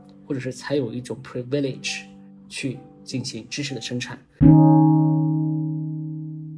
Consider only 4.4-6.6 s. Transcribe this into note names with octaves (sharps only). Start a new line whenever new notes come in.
D#3 C#4 D#4